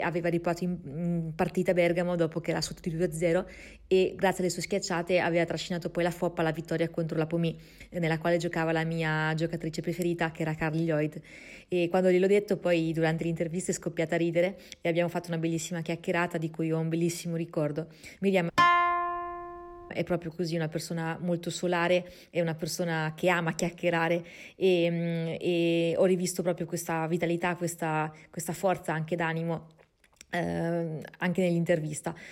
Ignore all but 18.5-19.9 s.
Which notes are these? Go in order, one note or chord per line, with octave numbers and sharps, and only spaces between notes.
F4